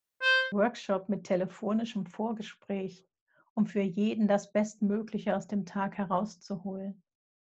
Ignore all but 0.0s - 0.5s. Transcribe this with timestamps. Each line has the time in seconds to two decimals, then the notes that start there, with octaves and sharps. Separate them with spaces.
0.22 C5